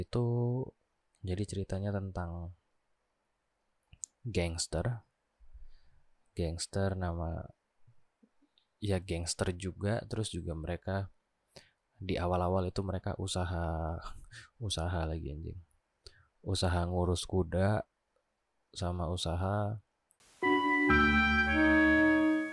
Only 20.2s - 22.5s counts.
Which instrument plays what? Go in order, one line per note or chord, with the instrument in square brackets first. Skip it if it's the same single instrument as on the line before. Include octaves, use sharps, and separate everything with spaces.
[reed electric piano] D4 F#4 [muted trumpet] B5
[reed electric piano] D2 A3 E6 [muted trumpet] G5
[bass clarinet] D#4 [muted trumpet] C#5